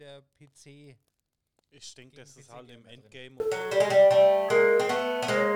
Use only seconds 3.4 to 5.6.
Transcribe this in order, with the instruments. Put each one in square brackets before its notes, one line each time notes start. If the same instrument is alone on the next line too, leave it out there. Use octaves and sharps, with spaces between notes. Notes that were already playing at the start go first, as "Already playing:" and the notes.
Already playing: [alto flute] A4
[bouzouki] F#3
G3
G#3
G3
G3 A3
[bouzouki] G#3 A#3 [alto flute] A#4
[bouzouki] C4
[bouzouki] A3 B3 [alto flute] B4
[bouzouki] B3
[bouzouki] G#3 A#3 [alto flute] C5
[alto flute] C#5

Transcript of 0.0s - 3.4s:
der PC. Ich denke, es PC halt im Gamer drin. Endgame